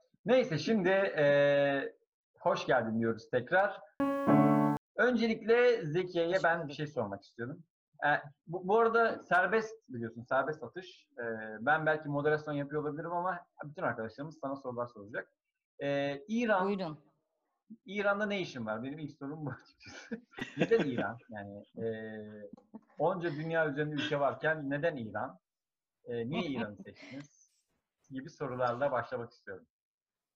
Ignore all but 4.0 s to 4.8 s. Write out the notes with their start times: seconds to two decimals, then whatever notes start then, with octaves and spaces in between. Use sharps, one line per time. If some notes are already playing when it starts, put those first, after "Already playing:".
Already playing: C#4
4.27 D3 A3 C#4